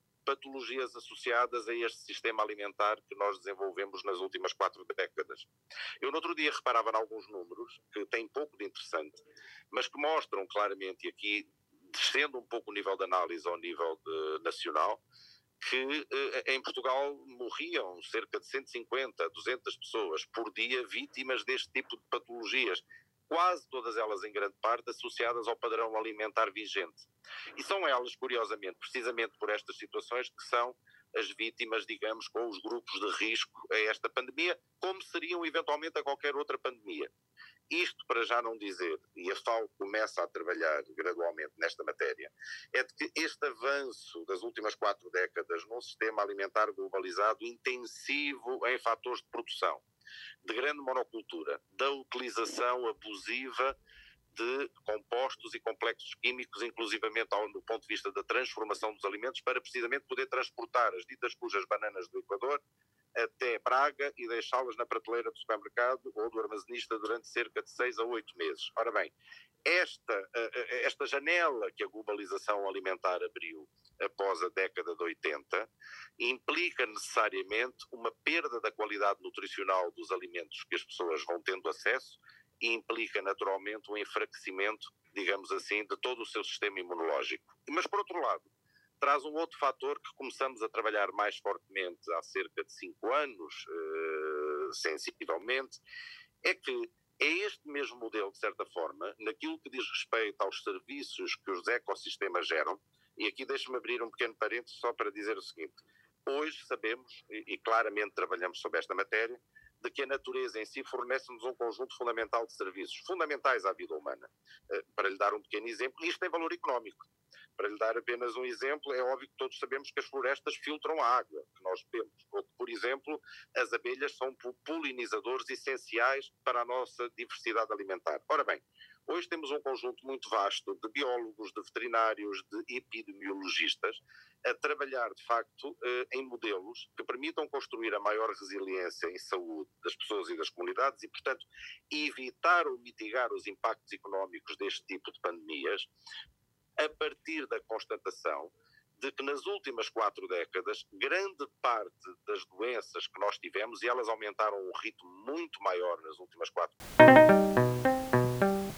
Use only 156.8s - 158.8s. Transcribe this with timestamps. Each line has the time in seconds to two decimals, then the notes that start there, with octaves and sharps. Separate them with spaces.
157.00 B2 D#4
157.08 C4
157.16 D#4
157.29 G3
157.57 B2
157.85 C4
158.13 B2
158.42 G3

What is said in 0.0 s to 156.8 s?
patologias associadas a este sistema alimentar que nós desenvolvemos nas últimas quatro décadas. Eu no outro dia reparava em alguns números que têm pouco de interessante, mas que mostram claramente, e aqui descendo um pouco o nível de análise ao nível de, nacional, que eh, em Portugal morriam cerca de 150, 200 pessoas por dia vítimas deste tipo de patologias quase todas elas em grande parte associadas ao padrão alimentar vigente. E são elas, curiosamente, precisamente por estas situações, que são as vítimas, digamos, com os grupos de risco a esta pandemia, como seriam eventualmente a qualquer outra pandemia. Isto para já não dizer, e a FAO começa a trabalhar gradualmente nesta matéria, é de que este avanço das últimas quatro décadas num sistema alimentar globalizado intensivo em fatores de produção, de grande monocultura, da utilização abusiva de compostos e complexos químicos, inclusivamente ao, do ponto de vista da transformação dos alimentos, para precisamente poder transportar as ditas cujas bananas do Equador até Braga e deixá-las na prateleira do supermercado ou do armazenista durante cerca de seis a oito meses. Ora bem, esta, esta janela que a globalização alimentar abriu após a década de 80 implica necessariamente uma perda da qualidade nutricional dos alimentos que as pessoas vão tendo acesso e implica naturalmente um enfraquecimento, digamos assim, de todo o seu sistema imunológico. Mas, por outro lado, traz um outro fator que começamos a trabalhar mais fortemente há cerca de cinco anos, uh, sensivelmente, é que é este mesmo modelo, de certa forma, naquilo que diz respeito aos serviços que os ecossistemas geram, e aqui deixe-me abrir um pequeno parênteses só para dizer o seguinte: hoje sabemos, e, claramente trabalhamos sobre esta matéria, de que a natureza em si fornece-nos um conjunto fundamental de serviços, fundamentais à vida humana. Uh, para lhe dar um pequeno exemplo, isto tem valor económico. Para lhe dar apenas um exemplo, é óbvio que todos sabemos que as florestas filtram a água que nós bebemos, ou que, por exemplo, as abelhas são polinizadores essenciais para a nossa diversidade alimentar. Ora bem, Hoje temos um conjunto muito vasto de biólogos, de veterinários, de epidemiologistas a trabalhar, de facto, eh, em modelos que permitam construir a maior resiliência em saúde das pessoas e das comunidades e, portanto, evitar ou mitigar os impactos económicos deste tipo de pandemias a partir da constatação de que nas últimas quatro décadas, grande parte das doenças que nós tivemos, e elas aumentaram um ritmo muito maior nas últimas quatro